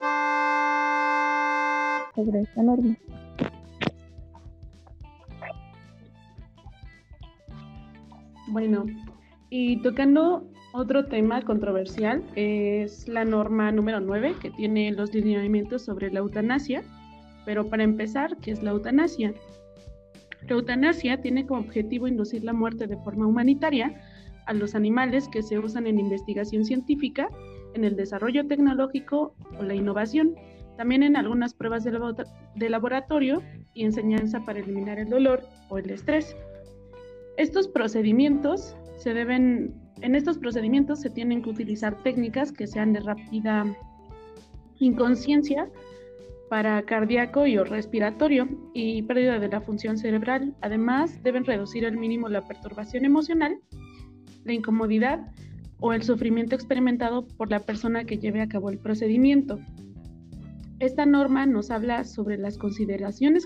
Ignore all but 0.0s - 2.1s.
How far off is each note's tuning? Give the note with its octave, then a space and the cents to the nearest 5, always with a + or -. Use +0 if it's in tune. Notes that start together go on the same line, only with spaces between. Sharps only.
D4 +0 C5 +0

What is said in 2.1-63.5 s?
sobre esta norma. Bueno, y tocando otro tema controversial es la norma número 9 que tiene los lineamientos sobre la eutanasia. Pero para empezar, ¿qué es la eutanasia? La eutanasia tiene como objetivo inducir la muerte de forma humanitaria a los animales que se usan en investigación científica, en el desarrollo tecnológico o la innovación, también en algunas pruebas de laboratorio y enseñanza para eliminar el dolor o el estrés. Estos procedimientos se deben, en estos procedimientos se tienen que utilizar técnicas que sean de rápida inconsciencia para cardíaco y o respiratorio y pérdida de la función cerebral. Además, deben reducir al mínimo la perturbación emocional la incomodidad o el sufrimiento experimentado por la persona que lleve a cabo el procedimiento. Esta norma nos habla sobre las consideraciones